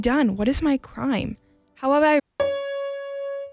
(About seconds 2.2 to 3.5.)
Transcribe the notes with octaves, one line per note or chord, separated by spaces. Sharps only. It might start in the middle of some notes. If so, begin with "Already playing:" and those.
C#5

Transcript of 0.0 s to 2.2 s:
done? What is my crime? How have I